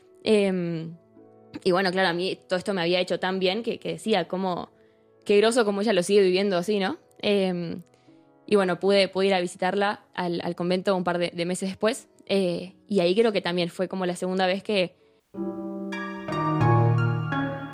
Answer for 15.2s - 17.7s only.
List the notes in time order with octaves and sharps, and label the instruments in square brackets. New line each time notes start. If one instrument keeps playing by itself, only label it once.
[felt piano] G3 E4
[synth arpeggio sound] A#5 D6 G#6
[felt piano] D#3 F#4 D6 [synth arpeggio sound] D#4 A#5
[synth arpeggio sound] A#2 G#5 C#6
F6
[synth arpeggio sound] C#4 [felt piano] G#6